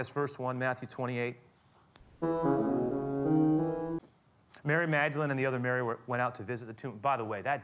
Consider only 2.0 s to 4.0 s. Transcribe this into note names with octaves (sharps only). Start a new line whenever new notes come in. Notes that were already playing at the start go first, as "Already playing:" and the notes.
E3
C#3
A2
B2
C#3
D#3
E3